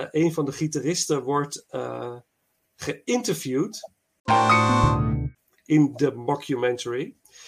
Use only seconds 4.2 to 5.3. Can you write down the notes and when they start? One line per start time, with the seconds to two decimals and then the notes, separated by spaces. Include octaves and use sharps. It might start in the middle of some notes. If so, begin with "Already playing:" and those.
4.28 A2 D4 F#4 A#4 C5 G5
4.50 D#6 C#7
4.69 B3
4.83 C#2 B2 D3